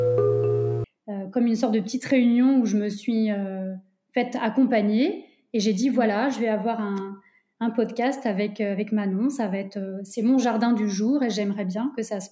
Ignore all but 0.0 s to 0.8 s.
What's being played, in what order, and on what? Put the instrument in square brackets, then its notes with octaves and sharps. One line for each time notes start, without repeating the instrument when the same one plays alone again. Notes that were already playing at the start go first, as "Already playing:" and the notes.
Already playing: [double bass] A#2 [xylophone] B4
[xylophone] G#4
G#4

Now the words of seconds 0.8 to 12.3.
comme une sorte de petite réunion où je me suis faite accompagner et j'ai dit voilà, je vais avoir un, un podcast avec euh, avec Manon. Ça va être euh, c'est mon jardin du jour et j'aimerais bien que ça se